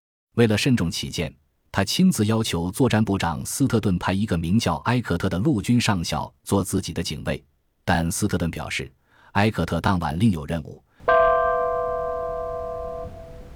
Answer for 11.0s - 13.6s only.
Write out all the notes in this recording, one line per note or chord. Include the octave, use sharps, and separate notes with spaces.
B4 E5 F5 C6 D6 G6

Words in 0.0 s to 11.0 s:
为了慎重起见，他亲自要求作战部长斯特顿派一个名叫埃克特的陆军上校做自己的警卫。但斯特顿表示，埃克特当晚另有任务。